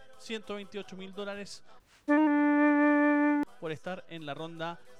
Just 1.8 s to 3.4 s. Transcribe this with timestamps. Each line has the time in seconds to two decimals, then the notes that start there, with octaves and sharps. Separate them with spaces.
2.08 D4
2.17 D#4
2.27 D4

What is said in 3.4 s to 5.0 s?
por estar en la ronda